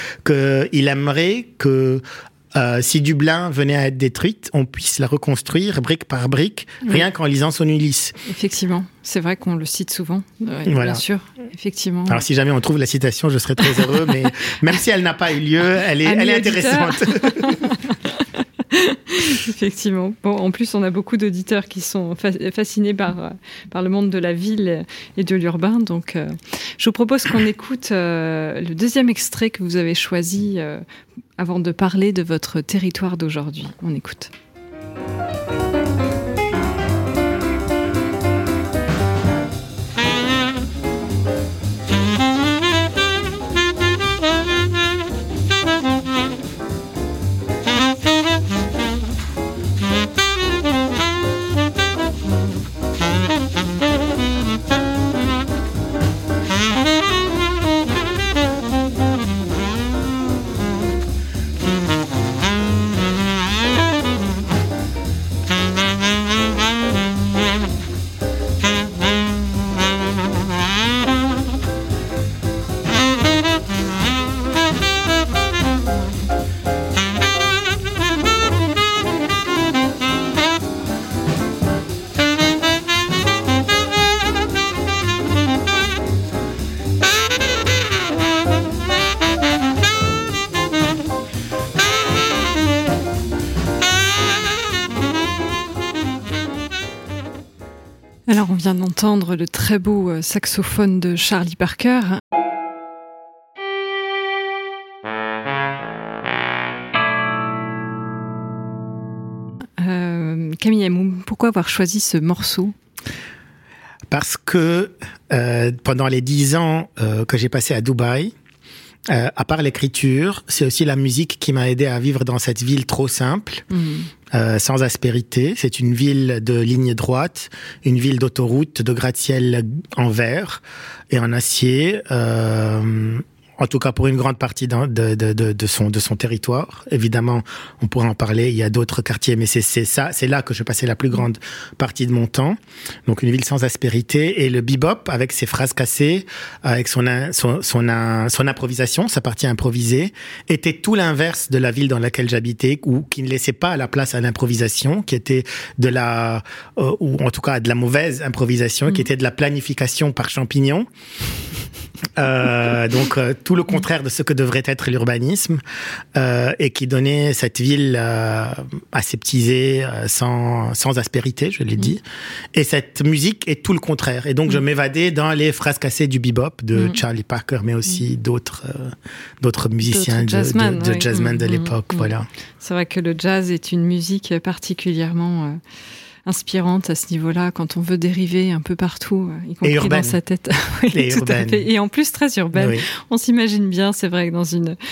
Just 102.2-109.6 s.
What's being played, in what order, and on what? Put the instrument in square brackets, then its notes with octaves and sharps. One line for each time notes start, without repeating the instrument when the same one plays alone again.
[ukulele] E4 B4 F5 G#5
[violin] G4
[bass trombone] A2
C#3
A1
B1
[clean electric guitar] B1 A2 E4 D5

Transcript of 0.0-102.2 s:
que il aimerait que euh, si Dublin venait à être détruite, on puisse la reconstruire brique par brique, rien qu'en lisant son Ulysse. Effectivement, c'est vrai qu'on le cite souvent, euh, bien sûr, effectivement. Alors si jamais on trouve la citation, je serais très heureux, mais même si elle n'a pas eu lieu, elle est, elle est intéressante. Effectivement. Bon, en plus, on a beaucoup d'auditeurs qui sont fascinés par, euh, par le monde de la ville et de l'urbain. Donc, euh, je vous propose qu'on écoute euh, le deuxième extrait que vous avez choisi avant de parler de votre territoire d'aujourd'hui. On écoute. D'entendre le très beau euh, saxophone de Charlie Parker.